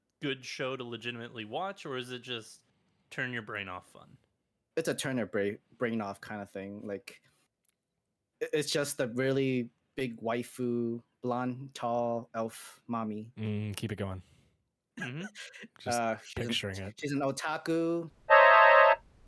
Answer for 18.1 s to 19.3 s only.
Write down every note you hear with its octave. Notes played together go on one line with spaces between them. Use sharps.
C5 C#5 D#5 E5 A5 A#5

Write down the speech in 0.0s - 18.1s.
good show to legitimately watch, or is it just turn your brain off fun? it's a turn your brain brain off kind of thing. Like it's just a really big waifu, blonde, tall elf mommy. mm, keep it going. hmm Just uh, she's an- picturing it. She's an otaku.